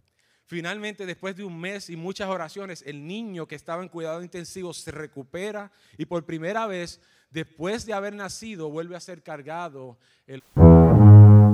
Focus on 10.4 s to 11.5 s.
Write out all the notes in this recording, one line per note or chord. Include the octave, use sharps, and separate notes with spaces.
E2
G#2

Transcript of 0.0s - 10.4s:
Finalmente, después de un mes y muchas oraciones, el niño que estaba en cuidado intensivo se recupera y por primera vez, después de haber nacido, vuelve a ser cargado en